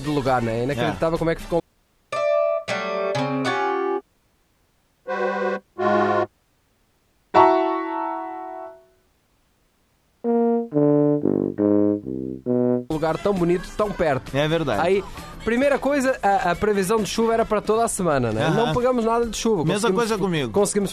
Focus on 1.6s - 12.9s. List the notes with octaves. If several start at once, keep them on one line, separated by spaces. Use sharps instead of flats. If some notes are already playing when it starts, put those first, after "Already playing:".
D5 E5
F#3 G3 A3
C#3 C4
C#4 F4 G4 F#5
G3 F#4 B4 C5
G#2 G#3 F4 F#4
E4 F#4 E5 A5 A#5 C#6
A#3
D3
G1
G#2
C2
B2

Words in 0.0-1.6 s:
do lugar, né? Inacreditável é. como é que ficou